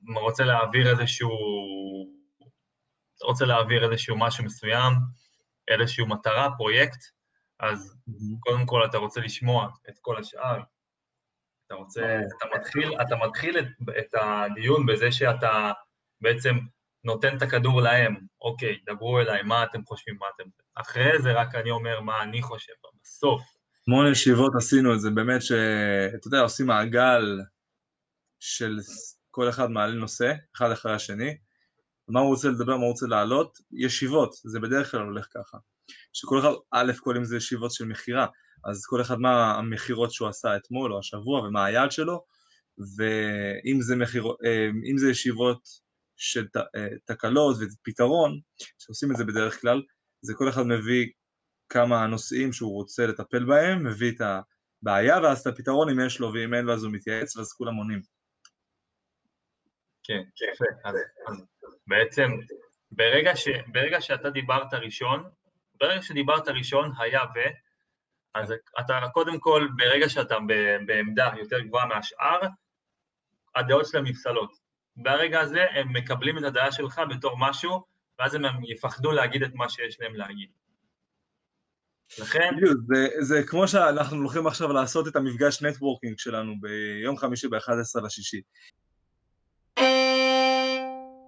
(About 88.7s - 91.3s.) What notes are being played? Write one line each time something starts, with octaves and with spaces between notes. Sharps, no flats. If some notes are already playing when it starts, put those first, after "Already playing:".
C4 G5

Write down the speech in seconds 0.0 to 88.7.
רוצה להעביר איזשהו, רוצה להעביר איזשהו משהו מסוים, איזשהו מטרה, פרויקט, אז mm-hmm. קודם כל אתה רוצה לשמוע את כל השאר. אתה רוצה, אתה מתחיל, אתה מתחיל את, את הדיון בזה שאתה בעצם נותן את הכדור להם, אוקיי, דברו אליי, מה אתם חושבים, מה אתם... אחרי זה רק אני אומר מה אני חושב, בסוף. המון ישיבות עשינו את זה, באמת שאתה יודע, עושים מעגל של כל אחד מעלה נושא, אחד אחרי השני, מה הוא רוצה לדבר, מה הוא רוצה להעלות, ישיבות, זה בדרך כלל הולך ככה. שכל אחד, א', כל אם זה ישיבות של מכירה, אז כל אחד מה המכירות שהוא עשה אתמול או השבוע ומה היעד שלו, ואם זה, מחיר, אה, זה ישיבות של אה, תקלות ופתרון, שעושים את זה בדרך כלל, זה כל אחד מביא כמה נושאים שהוא רוצה לטפל בהם, מביא את הבעיה ואז את הפתרון אם יש לו ואם אין לו אז הוא מתייעץ ואז כולם עונים. כן, יפה. אז, אז בעצם ברגע, ש, ברגע שאתה דיברת ראשון, ברגע שדיברת ראשון היה ו, אז אתה קודם כל, ברגע שאתה בעמדה יותר גבוהה מהשאר, הדעות שלהם נפסלות. ברגע הזה הם מקבלים את הדעה שלך בתור משהו, ואז הם יפחדו להגיד את מה שיש להם להגיד. לכן... זה, זה כמו שאנחנו הולכים עכשיו לעשות את המפגש נטוורקינג שלנו ביום חמישי ב-11 לשישי.